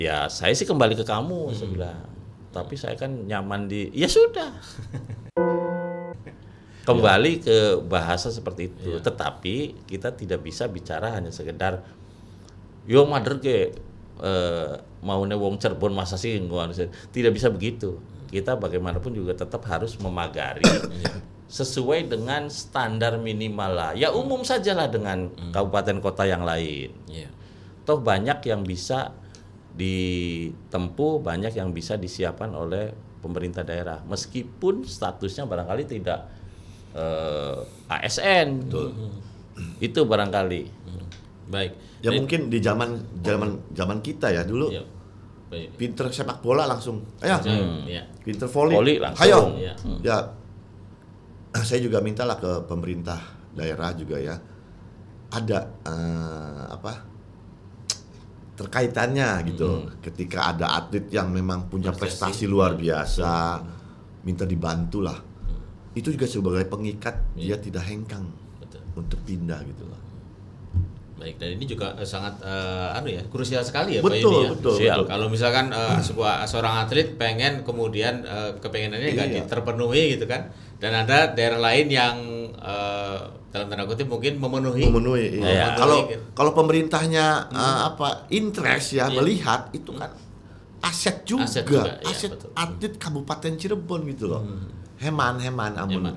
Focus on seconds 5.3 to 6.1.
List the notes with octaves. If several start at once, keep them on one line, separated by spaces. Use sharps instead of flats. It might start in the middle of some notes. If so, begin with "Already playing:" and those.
F3 B4